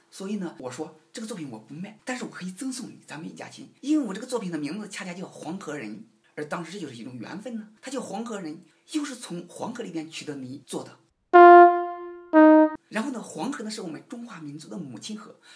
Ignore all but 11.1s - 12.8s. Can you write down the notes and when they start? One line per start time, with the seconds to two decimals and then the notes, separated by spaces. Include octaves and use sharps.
11.34 F4
12.34 D#4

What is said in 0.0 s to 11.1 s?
所以呢，我说这个作品我不卖，但是我可以赠送你，咱们一家亲。因为我这个作品的名字恰恰叫黄河人。而当时这就是一种缘分呢，他叫黄河人，又是从黄河里边取的泥做的。